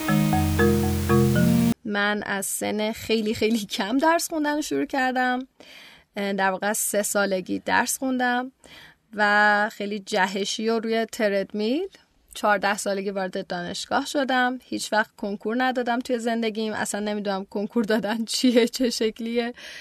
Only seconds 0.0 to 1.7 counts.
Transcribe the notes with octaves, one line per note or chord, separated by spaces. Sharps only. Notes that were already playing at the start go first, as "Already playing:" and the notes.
Already playing: D#4
D#3 G#3
F2
C3 G#3 F4 A#4
F2
C3 G#3 F4 A#4
F3 A#3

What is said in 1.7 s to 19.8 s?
من از سن خیلی خیلی کم درس خوندن رو شروع کردم. در واقع از سه سالگی درس خوندم و خیلی جهشی و روی تردمیل چهارده سالگی وارد دانشگاه شدم. هیچ وقت کنکور ندادم توی زندگیم. اصلا نمی‌دونم کنکور دادن چیه چه شکلیه.